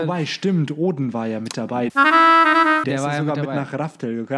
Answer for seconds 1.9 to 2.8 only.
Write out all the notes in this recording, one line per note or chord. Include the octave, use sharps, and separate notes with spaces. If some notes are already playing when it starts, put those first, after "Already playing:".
C#4
D#4
E4
D#4
E4
D#4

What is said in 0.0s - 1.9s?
Wobei, stimmt, Oden war ja mit dabei.